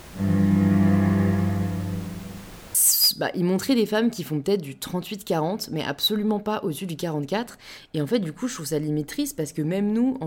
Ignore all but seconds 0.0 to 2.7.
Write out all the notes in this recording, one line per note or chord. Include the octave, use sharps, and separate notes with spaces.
G2 E3 F3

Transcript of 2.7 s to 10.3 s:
bah, ils montraient des femmes qui font peut-être du 38-40, mais absolument pas au-dessus du 44. Et en fait, du coup, je trouve ça limite triste parce que même nous, en